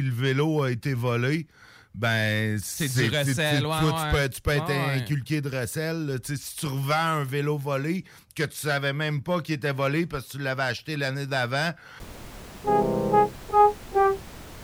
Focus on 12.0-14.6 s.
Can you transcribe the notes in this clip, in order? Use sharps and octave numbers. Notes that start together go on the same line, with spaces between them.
C2 C3 E3 G#3 G#4
G#4
G#4
G4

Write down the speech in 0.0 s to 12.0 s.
le vélo a été volé, ben C'est du recel, ouais, toi, ouais. tu peux, tu peux être ouais. inculqué de recel. si tu revends un vélo volé que tu savais même pas qu'il était volé parce que tu l'avais acheté l'année d'avant,